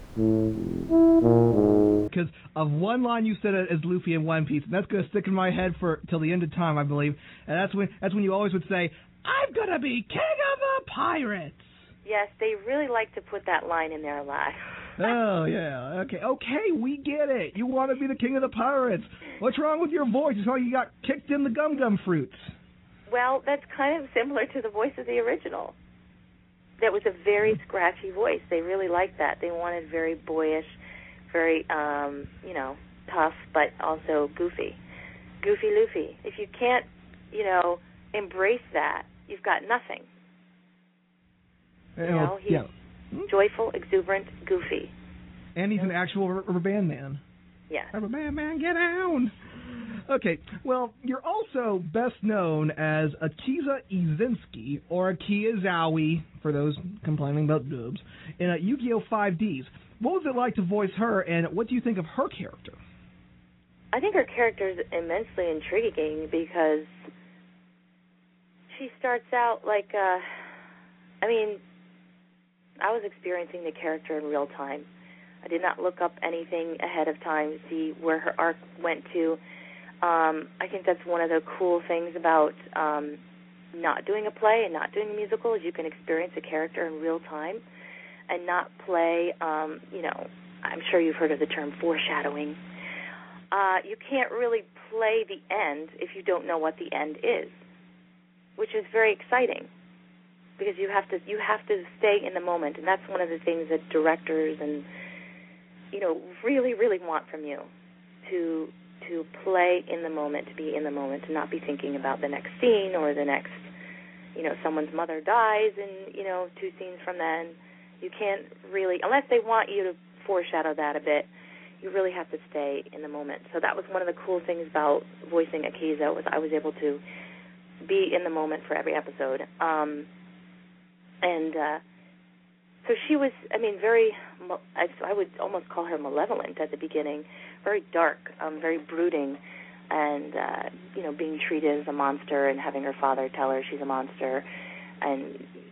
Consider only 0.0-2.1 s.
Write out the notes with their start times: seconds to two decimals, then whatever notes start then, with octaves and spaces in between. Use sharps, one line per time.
0.17 A2
0.55 F1
0.90 E4
1.22 A#2
1.54 G#2